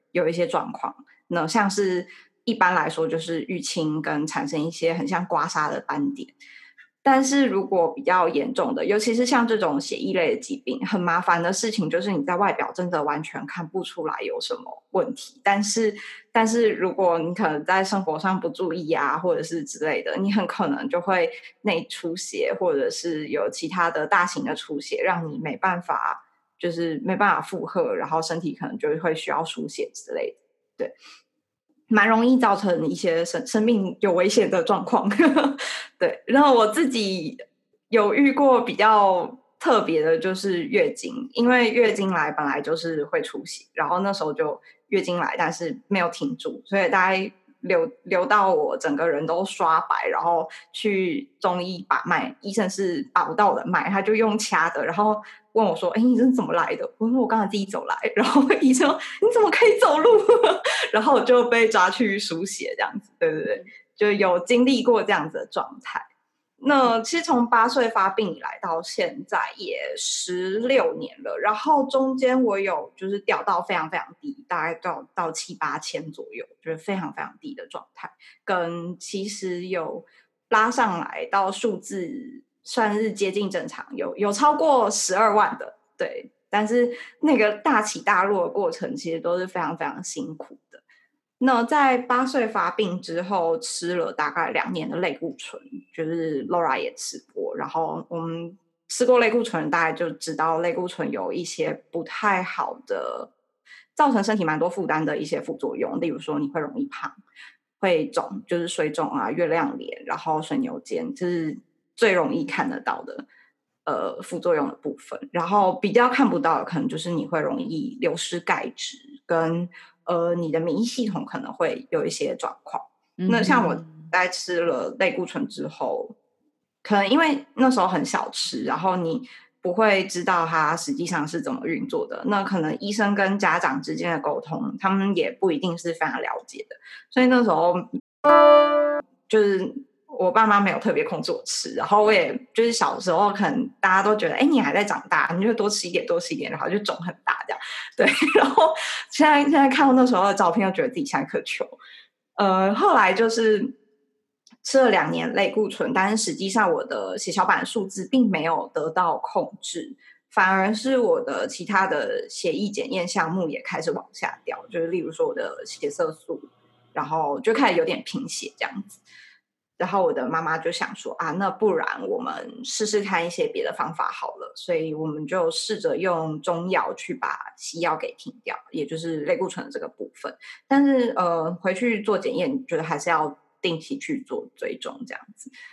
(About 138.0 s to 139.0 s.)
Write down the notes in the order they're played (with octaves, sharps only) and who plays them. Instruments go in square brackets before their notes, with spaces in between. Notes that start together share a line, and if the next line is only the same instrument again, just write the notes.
[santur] D4 E4 [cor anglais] D5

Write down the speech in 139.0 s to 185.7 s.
就是。我爸妈没有特别控制我吃，然后我也就是小时候可能大家都觉得，哎，你还在长大，你就多吃一点，多吃一点，然后就肿很大这样。对，然后现在现在看到那时候的照片，又觉得自己像一颗球。呃，后来就是吃了两年类固醇，但是实际上我的血小板数字并没有得到控制，反而是我的其他的血液检验项目也开始往下掉，就是例如说我的血色素，然后就开始有点贫血这样子。然后我的妈妈就想说啊，那不然我们试试看一些别的方法好了，所以我们就试着用中药去把西药给停掉，也就是类固醇的这个部分。但是呃，回去做检验，觉得还是要定期去做追踪这样子。